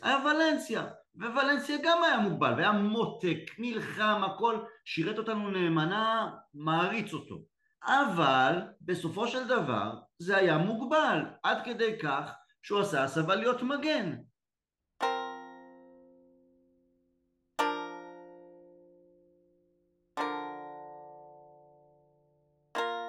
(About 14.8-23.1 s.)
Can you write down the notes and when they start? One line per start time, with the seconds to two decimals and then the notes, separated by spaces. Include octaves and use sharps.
15.01 F3 C4 A#4
17.59 F3 D4 A#4
20.17 D3 F3 D4 A#4
22.75 A#3 F4 A#4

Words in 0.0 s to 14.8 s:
היה ולנסיה. וולנסיה גם היה מוגבל, והיה מותק, נלחם, הכל, שירת אותנו נאמנה, מעריץ אותו. אבל בסופו של דבר זה היה מוגבל, עד כדי כך שהוא עשה הסבה להיות מגן.